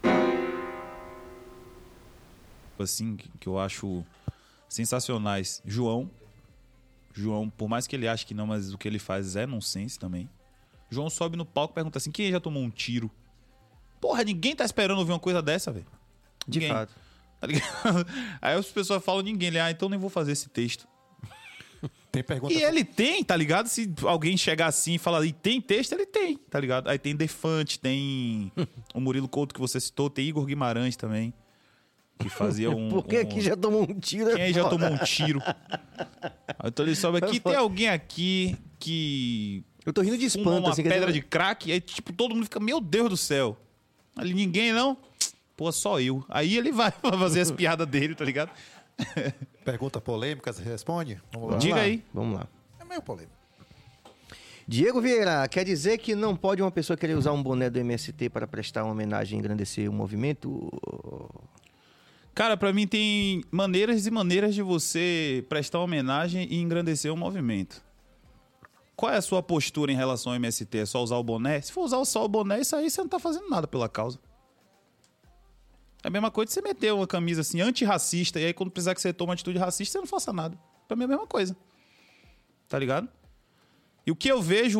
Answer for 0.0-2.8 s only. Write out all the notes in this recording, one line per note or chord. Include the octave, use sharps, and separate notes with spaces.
F3 F#3 G#3 B3 C4 F#4